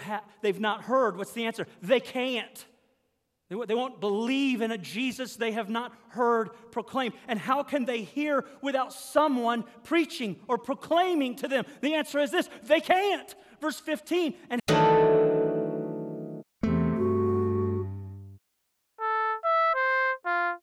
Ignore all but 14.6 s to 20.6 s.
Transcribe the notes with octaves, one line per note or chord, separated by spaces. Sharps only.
D#3 E3 F#3 A3 D4 D#4
E2 C3 A3
G2 F#4
A4
E5
C5
F4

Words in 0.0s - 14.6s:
ha- they've not heard? What's the answer? They can't. They, they won't believe in a Jesus they have not heard proclaimed. And how can they hear without someone preaching or proclaiming to them? The answer is this they can't. Verse 15. And